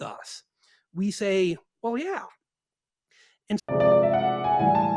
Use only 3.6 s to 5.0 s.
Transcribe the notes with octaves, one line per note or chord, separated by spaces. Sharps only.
C3 F3 G#3 D5
D5
D5
E5
F#5
G#5
A2 E3 G3 G#5
A5